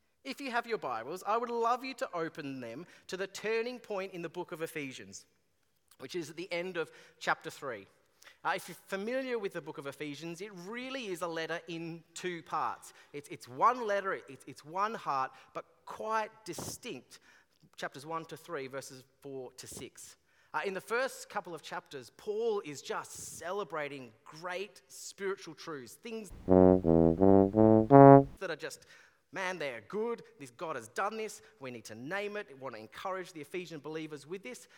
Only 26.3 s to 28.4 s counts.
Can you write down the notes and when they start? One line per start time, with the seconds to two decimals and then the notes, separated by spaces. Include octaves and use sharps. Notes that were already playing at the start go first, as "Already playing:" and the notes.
26.49 F#2
26.85 E2
27.20 G2
27.55 A2
27.91 C#3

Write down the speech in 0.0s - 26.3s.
If you have your Bibles, I would love you to open them to the turning point in the book of Ephesians, which is at the end of chapter 3. Uh, if you're familiar with the book of Ephesians, it really is a letter in two parts. It's, it's one letter, it's, it's one heart, but quite distinct. Chapters 1 to 3, verses 4 to 6. Uh, in the first couple of chapters, Paul is just celebrating great spiritual truths, things